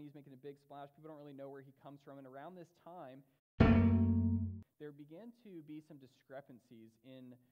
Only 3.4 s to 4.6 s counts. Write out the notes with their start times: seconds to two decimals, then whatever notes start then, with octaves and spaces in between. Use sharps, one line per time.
3.60 F#2 A3 A#3